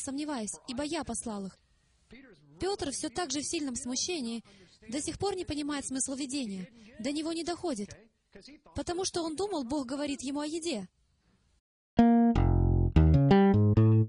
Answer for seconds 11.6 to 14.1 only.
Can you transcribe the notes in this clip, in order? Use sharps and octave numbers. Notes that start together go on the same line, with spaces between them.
A#3
F1
D#2
C#3
G3
G#2
A2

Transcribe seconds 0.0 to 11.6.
сомневаясь, ибо я послал их». Петр все так же в сильном смущении до сих пор не понимает смысл видения, до него не доходит потому что он думал, Бог говорит ему о еде.